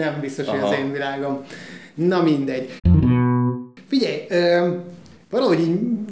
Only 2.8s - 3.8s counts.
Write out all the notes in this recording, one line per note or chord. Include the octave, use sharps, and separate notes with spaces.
F2
D#3
B2